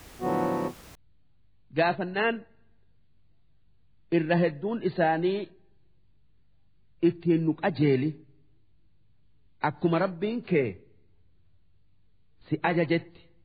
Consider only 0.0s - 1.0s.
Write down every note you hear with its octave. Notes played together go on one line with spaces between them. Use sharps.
A2 D3 F3 F#3 B3 F#4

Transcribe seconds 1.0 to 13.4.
Gaafannaan irra hedduun isaanii ittiin nu qajeeli. Akkuma rabbiin kee si ajajetti